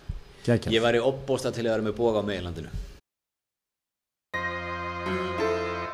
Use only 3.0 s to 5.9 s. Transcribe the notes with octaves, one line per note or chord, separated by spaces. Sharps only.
F2 C5 D#5 A#6
F#2
E4 A4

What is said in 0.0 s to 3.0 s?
já. Kækja. ég væri opbósta til að vera með bóga á meginlandinu